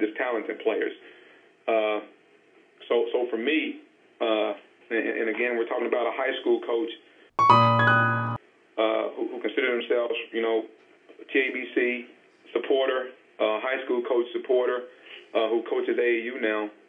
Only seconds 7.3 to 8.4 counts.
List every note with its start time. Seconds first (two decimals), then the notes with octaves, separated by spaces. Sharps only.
7.39 C#6
7.50 A#2 B5 D#6
7.79 G#6
7.87 D#6 F#6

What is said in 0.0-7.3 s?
just talented players. Uh, so, so for me, uh, and, and again, we're talking about a high school coach